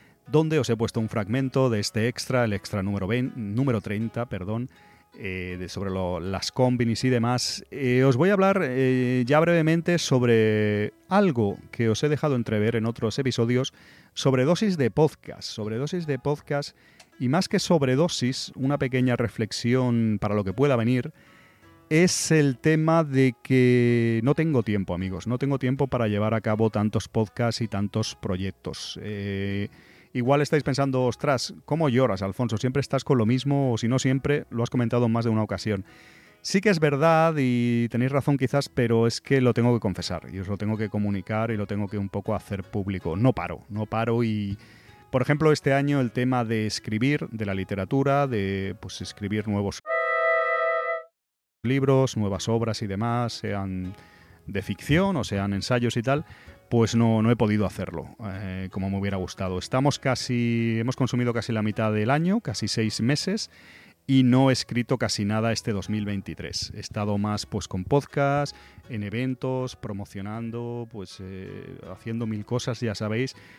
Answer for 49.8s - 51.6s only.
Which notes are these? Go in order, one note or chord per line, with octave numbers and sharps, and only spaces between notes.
B4 C5 D#5 E5